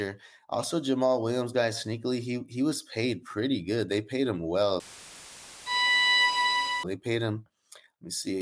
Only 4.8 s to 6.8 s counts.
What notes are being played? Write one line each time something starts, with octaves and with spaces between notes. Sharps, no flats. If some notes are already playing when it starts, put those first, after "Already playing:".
B5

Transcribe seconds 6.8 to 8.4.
They paid him. Let me see.